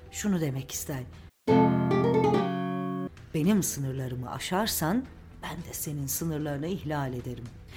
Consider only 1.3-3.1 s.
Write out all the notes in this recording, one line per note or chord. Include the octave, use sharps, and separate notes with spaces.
F2 C3 F3 G#3 A4
G4
A#4
A4
G#4
C#3 F#3 G4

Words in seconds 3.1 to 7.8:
Benim sınırlarımı aşarsan ben de senin sınırlarını ihlal ederim.